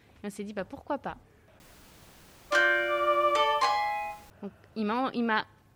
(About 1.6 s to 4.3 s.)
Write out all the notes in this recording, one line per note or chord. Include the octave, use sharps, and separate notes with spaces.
F4 F#4 D5 G6
A4
E5 G#5 C6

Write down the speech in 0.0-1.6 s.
Et on s'est dit, bah, pourquoi pas?